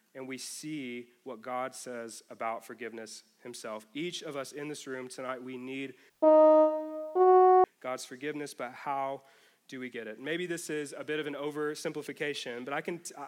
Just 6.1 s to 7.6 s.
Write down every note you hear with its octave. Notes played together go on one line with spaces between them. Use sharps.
D#4
F#4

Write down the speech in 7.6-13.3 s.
God's forgiveness, but how do we get it? Maybe this is a bit of an oversimplification, but I can.